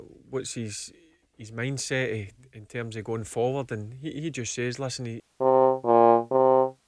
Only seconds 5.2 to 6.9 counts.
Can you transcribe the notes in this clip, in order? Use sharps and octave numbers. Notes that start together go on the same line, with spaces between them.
C3
A#2
C3